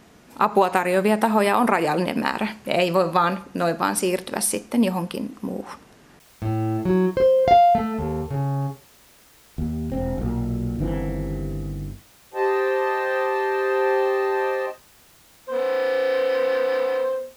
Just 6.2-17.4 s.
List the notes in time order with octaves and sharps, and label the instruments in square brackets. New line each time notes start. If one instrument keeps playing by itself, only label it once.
[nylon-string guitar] A2
F#3
C5
F5
A3
D#2
C#3
[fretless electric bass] D#2
E1 C4
B1 A#2
G1 D#3 E3 C4
[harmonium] G4 C5 D#5 G5 A5
[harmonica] B3 C5